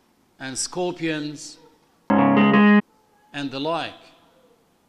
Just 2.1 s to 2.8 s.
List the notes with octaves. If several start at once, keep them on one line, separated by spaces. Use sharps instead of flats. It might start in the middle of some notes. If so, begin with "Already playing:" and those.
Already playing: G#2 C#4
C#3
G#3
G#3